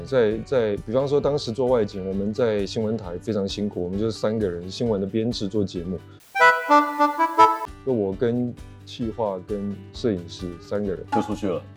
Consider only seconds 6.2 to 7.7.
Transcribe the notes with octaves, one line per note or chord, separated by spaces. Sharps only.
G5
B4 E5
D4
D4
E4
E4 A4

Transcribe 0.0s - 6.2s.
在在比方说当时做外景，我们在新闻台非常辛苦，我们就是三个人新闻的编制做节目，